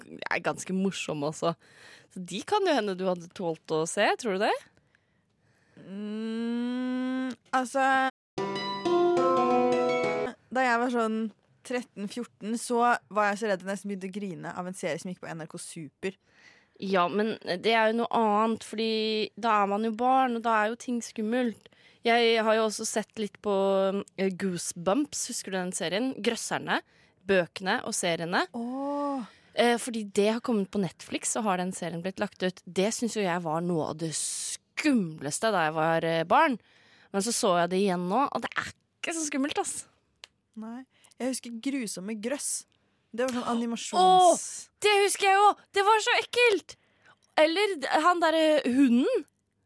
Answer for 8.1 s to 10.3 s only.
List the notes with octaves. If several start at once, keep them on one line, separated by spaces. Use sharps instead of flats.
G3
B5
F4
C4
B3
B3
E5
C#6
G#3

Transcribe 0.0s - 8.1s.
er ganske morsomme også. Så de kan jo hende du hadde tålt å se, tror du det? Mm, altså,